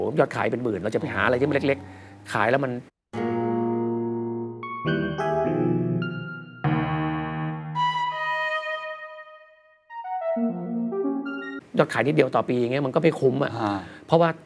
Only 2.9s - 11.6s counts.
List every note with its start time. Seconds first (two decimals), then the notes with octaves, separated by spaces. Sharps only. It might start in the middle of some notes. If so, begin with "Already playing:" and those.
3.13 A#2 F#3 G#3 A#3
4.63 C#6
4.85 D#2 E3 G3 F#6 G6
5.18 G4 G#4 E5 G#5
5.45 B2 D#3 F3
6.02 F6
6.64 D#2
7.76 B5
8.12 D#5
9.90 A#5
10.04 F#5
10.21 E5
10.36 A#3
10.49 F3
10.66 A#3
10.91 G4
11.04 C#4
11.26 F6
11.42 A#6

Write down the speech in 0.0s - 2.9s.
ยอดขายเป็นหมื่น เราจะไปหาอะไรที่มันเล็ก ๆ ขายแล้วมัน